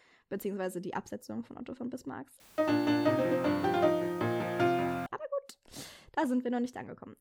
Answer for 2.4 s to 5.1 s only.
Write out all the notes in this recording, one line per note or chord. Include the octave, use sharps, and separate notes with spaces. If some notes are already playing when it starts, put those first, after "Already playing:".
D#4
A#2 D4
A#2 D4
C3 D#4
C4
F3
C4
G2 D4
F3 G4
F4
F3 D#4
F3
A#2
F3
C3 F4
F2